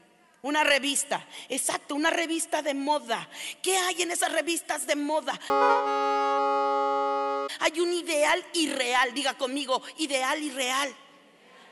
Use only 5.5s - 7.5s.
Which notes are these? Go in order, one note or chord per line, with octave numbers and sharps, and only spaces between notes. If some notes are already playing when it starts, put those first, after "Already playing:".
Already playing: C#4 G#4
B4
A#4
B4
C#5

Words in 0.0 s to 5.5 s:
Una revista, exacto, una revista de moda. ¿Qué hay en esas revistas de moda?